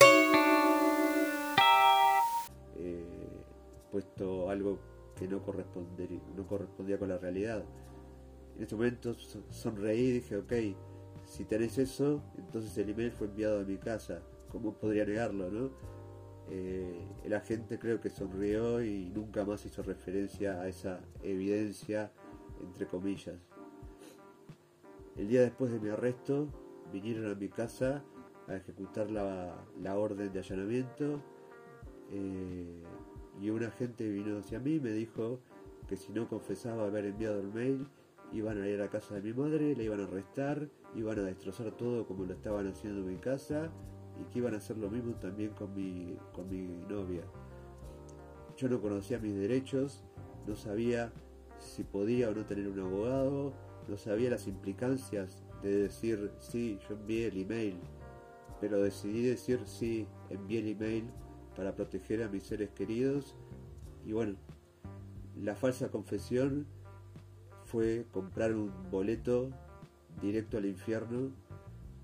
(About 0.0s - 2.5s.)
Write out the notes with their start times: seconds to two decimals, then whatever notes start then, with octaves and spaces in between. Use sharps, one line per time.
0.01 D#4 F#4 C#5 E5
0.34 D4
1.58 G4 E5 A#5